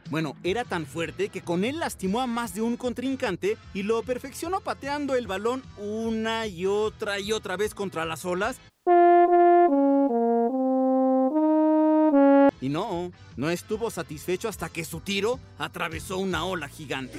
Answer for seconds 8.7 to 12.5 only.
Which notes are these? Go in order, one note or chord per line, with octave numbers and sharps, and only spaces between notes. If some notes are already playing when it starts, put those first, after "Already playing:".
F4
F4
C#4
A#3
C4
D#4
C#4